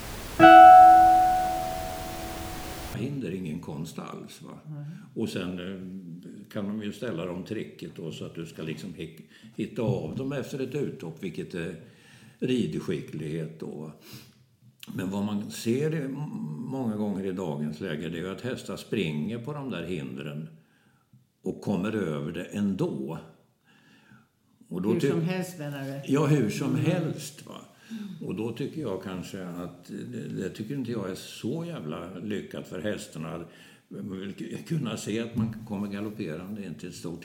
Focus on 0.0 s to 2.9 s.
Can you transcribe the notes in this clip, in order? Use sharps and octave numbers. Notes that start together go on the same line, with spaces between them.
E4 E5 F#5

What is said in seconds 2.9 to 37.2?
hinder är ingen konst alls. Va? Mm. Och sen eh, kan de ju ställa dem tricket då så att du ska liksom hitta av dem efter ett uthopp, vilket är ridskicklighet då. Men vad man ser många gånger i dagens läge det är att hästar springer på de där hindren och kommer över det ändå. Och då hur som helst menar du? Ja, hur som mm. helst. Va? Och då tycker jag kanske att, det, tycker inte jag är så jävla lyckat för hästarna. Man vill kunna se att man kommer galopperande in till ett stort